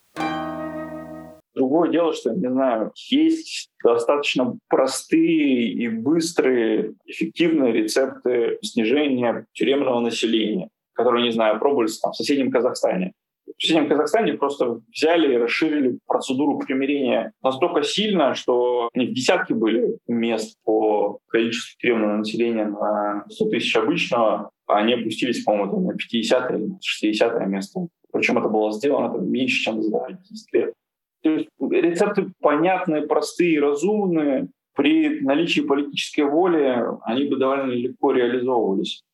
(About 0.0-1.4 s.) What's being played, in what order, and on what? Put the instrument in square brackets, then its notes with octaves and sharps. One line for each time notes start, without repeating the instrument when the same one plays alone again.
[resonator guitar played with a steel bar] E2 G5 [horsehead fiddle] D#4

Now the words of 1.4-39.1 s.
Другое дело, что, не знаю, есть достаточно простые и быстрые, эффективные рецепты снижения тюремного населения, которые, не знаю, пробовались там, в соседнем Казахстане. В соседнем Казахстане просто взяли и расширили процедуру примирения настолько сильно, что они в десятке были мест по количеству тюремного населения на 100 тысяч обычного, а они опустились, по-моему, на 50 или 60 место. Причем это было сделано там, меньше, чем за 10 лет. То есть рецепты понятные, простые, разумные. При наличии политической воли они бы довольно легко реализовывались.